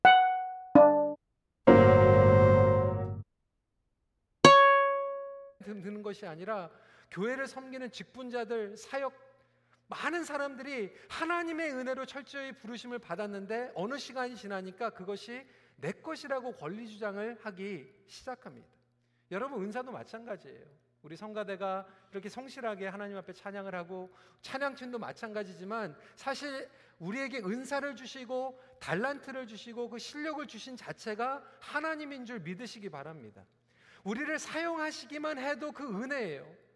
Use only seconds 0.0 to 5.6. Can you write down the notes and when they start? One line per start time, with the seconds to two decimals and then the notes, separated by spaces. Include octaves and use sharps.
0.05 F#5
0.75 D4
1.67 G1 A2 F#3 A#3 C5
4.45 C#5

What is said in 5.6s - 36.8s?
드는 것이 아니라 교회를 섬기는 직분자들, 사역 많은 사람들이 하나님의 은혜로 철저히 부르심을 받았는데 어느 시간이 지나니까 그것이 내 것이라고 권리 주장을 하기 시작합니다. 여러분 은사도 마찬가지예요. 우리 성가대가 이렇게 성실하게 하나님 앞에 찬양을 하고 찬양팀도 마찬가지지만 사실 우리에게 은사를 주시고 달란트를 주시고 그 실력을 주신 자체가 하나님인 줄 믿으시기 바랍니다. 우리를 사용하시기만 해도 그 은혜예요.